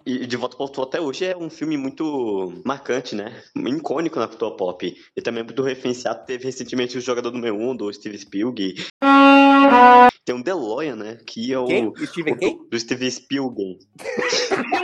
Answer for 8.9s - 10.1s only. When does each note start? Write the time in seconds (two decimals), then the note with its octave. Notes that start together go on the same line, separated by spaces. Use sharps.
9.03 C#4
9.70 B3